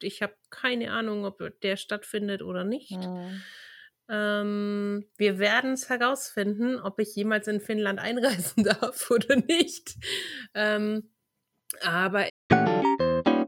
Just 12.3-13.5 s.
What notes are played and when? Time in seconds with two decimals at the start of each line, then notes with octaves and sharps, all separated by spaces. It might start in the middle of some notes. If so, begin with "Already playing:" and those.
12.51 A#2 E3 A3 C#4 G4 F#5
12.66 D3 E3 F#3 G3 F4 A4
12.82 C#4 G4 A#5
12.99 E2 C5
13.26 G3 A#3 B3 C#4 D#4 F4